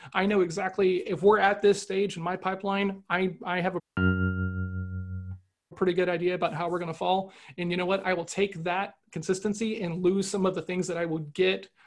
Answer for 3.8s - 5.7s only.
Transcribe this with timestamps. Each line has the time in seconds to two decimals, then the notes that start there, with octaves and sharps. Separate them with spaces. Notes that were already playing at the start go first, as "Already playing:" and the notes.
3.97 F#2 F6